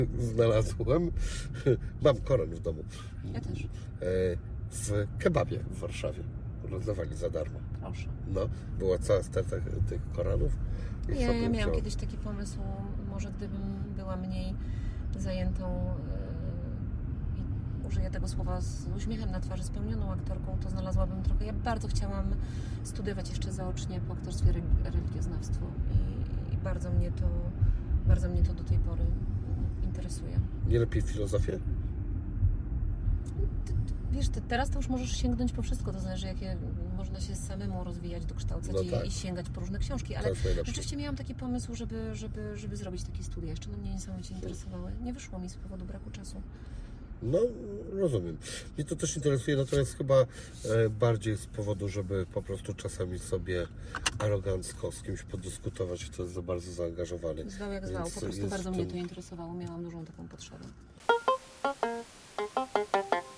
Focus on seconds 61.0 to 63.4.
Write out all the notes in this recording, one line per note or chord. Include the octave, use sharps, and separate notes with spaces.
A#4
C5
C#4
A#3
G#3
C4
G#3
G3
F3